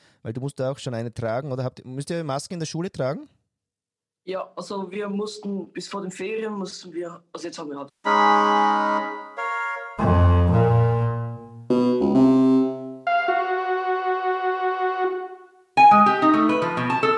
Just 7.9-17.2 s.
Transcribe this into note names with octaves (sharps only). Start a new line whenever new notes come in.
G#3 C#4 D#4 B5
A#4 C#5 F5
F2
A#2
B2
C#2
C3
F5
F#4
G#5
G#3
G4
D#4
A3
B4
F3
B2
A5
A4